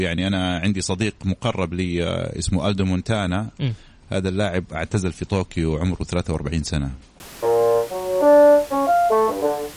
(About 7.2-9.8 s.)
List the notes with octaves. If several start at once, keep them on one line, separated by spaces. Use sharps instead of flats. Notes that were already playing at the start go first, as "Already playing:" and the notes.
A#2
F#3
D4
C#4
F5
A3
G2
D3